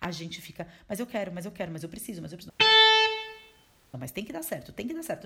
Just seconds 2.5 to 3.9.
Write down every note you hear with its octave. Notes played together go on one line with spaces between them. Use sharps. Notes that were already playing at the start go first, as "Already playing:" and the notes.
A4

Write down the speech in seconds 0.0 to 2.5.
A gente fica, mas eu quero, mas eu quero, mas eu preciso, mas eu preciso.